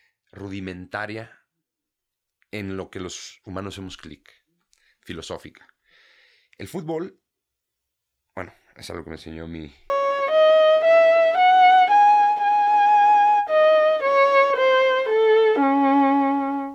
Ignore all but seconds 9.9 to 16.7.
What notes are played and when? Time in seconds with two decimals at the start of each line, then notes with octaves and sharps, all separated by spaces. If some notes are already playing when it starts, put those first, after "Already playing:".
Already playing: C#5
10.31 D#5
10.85 E5
11.38 F#5
11.91 G#5
12.44 G#5
13.50 D#5
14.03 C#5
14.56 C5
15.09 A4
15.62 C#4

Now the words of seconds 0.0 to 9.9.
rudimentaria, en lo que los humanos hacemos clic, filosófica. El fútbol, bueno, es algo que me enseñó mi,